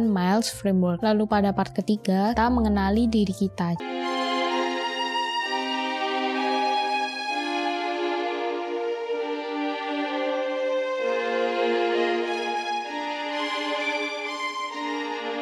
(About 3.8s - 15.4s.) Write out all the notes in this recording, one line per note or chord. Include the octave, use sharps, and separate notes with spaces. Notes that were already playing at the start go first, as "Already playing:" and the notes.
Already playing: C4 F4 G#4
C6
A#5
C4 D#4 G4
G#5
D4 F4 G#4
A#4
D4 G4
C5
A#3 F4 G#4
D#5
G#5
G#5
D4 G#4 A#5
C6
D6
C6
A#3 D4 G#4 A#5